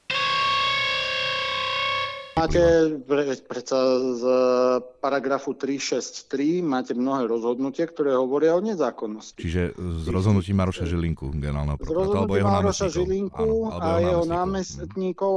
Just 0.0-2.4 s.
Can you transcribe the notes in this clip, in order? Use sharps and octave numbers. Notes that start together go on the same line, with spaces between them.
C5 C#5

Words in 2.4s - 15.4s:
máte pre, predsa z paragrafu 363 máte mnohé rozhodnutie, ktoré hovoria o nezákonnosti. Čiže z rozhodnutí Maroša Žilinku, generálneho prokurátora, alebo jeho Maroša Žilinku áno, a jeho, jeho námestníkov